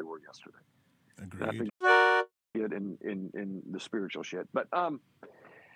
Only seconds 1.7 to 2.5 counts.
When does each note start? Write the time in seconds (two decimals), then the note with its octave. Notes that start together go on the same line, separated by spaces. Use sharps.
1.83 F#4
1.86 D5
1.89 A#4